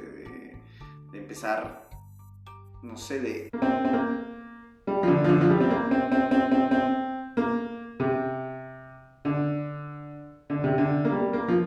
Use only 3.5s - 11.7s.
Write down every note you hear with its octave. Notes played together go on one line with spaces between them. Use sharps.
A#3
C4
C4
A#3
G3
F3
D3
F3
D3
F3
G3
C4
A#3
C4
C4
C4
C4
C4
A#3
C3
D3
D3
C3
D3
A#3
G3
A#3
F3